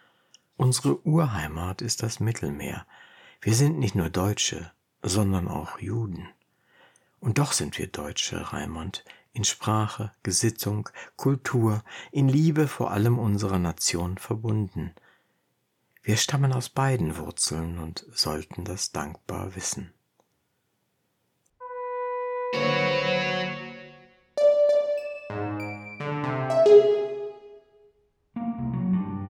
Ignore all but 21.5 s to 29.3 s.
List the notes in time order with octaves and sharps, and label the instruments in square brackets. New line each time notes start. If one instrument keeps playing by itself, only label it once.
[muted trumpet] B4
[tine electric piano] G#1 D3 A#3 [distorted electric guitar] F#4 C#5 [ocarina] C5
[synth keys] D5
D5
E7
G#2
D7
D3
C3
E5
G#4
[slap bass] A#3
C2
F#3
G2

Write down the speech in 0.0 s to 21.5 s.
Unsere Urheimat ist das Mittelmeer. Wir sind nicht nur Deutsche, sondern auch Juden. Und doch sind wir Deutsche, Raimund, in Sprache, Gesittung, Kultur, in Liebe vor allem unserer Nation verbunden. Wir stammen aus beiden Wurzeln und sollten das dankbar wissen.